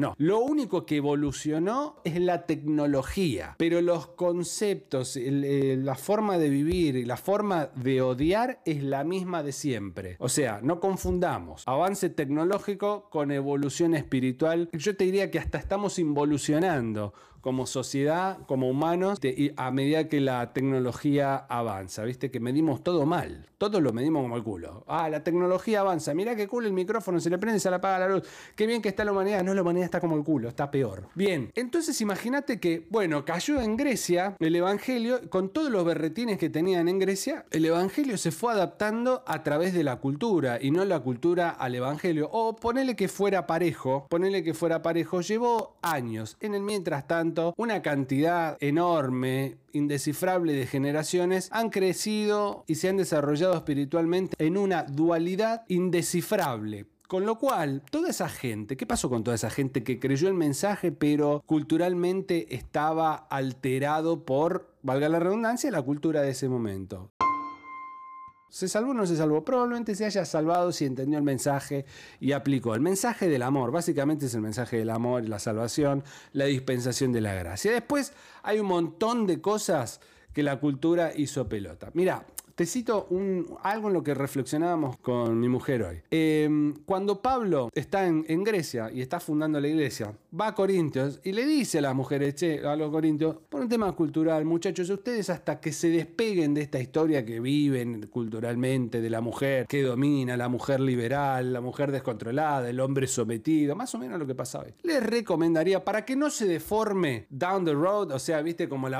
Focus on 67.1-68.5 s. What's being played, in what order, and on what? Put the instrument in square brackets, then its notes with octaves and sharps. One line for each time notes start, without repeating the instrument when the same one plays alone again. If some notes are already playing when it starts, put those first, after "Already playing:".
[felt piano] C6